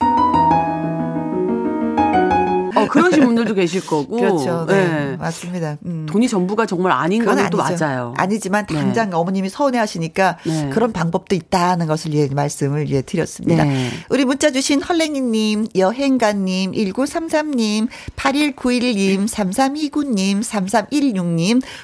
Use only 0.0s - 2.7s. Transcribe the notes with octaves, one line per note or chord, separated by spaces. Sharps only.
B3 A#5
D#4 B5
E3 A#5
E3 G#5
D#4
E3
B3
D#4
F#3
A#3
D#4
A#3
D#4 G#5
F#3 F#5
F#3 G#5
F#3 G#5